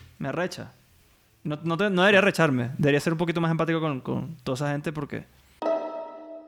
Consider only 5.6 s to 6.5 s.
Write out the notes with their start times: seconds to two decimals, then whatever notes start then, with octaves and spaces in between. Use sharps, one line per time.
5.62 D#4 E5